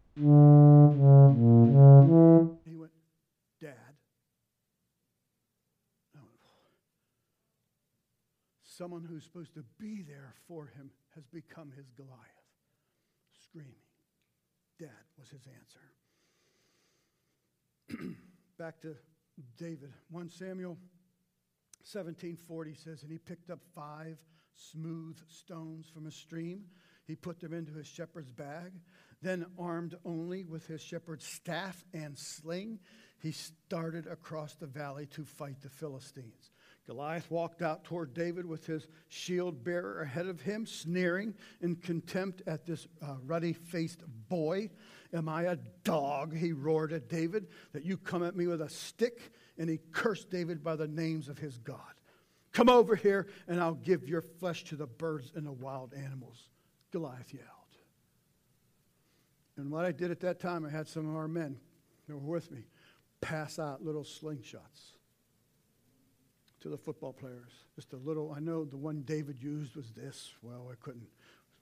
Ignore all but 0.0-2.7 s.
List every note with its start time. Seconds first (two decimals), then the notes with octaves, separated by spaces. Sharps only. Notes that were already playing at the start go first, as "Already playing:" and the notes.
0.19 D3
0.93 C#3
1.30 A#2
1.66 C#3
2.04 E3